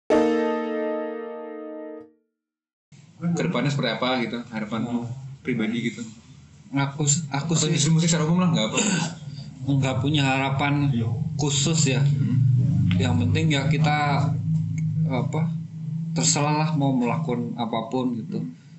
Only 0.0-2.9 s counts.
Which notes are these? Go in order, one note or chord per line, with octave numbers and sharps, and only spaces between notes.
A#3 D#4 A4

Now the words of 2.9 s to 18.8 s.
ke depannya seperti apa gitu harapanmu pribadi gitu. Aku aku atau sih musik secara umum lah nggak apa nggak punya harapan khusus ya. Yang penting ya kita apa terserah lah mau melakukan apa pun gitu.